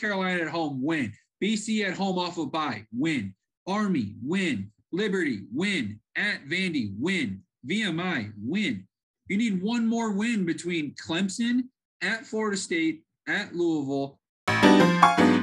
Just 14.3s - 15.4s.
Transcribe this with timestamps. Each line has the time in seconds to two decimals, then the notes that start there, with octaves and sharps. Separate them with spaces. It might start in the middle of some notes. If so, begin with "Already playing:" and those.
14.48 A1
14.63 G3 B3 D4 D#4 F#4
14.80 F3 C5
15.02 F5 G#5 C#6
15.17 G#2 F#3 G#3 B3 D4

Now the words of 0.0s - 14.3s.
Carolina at home, win. BC at home off of bye, win. Army, win. Liberty, win. At Vandy, win. VMI, win. You need one more win between Clemson, at Florida State, at Louisville,